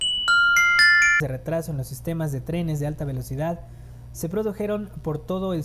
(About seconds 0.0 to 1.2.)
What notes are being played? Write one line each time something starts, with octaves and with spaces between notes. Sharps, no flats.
F#7
F6
C7
A6
D7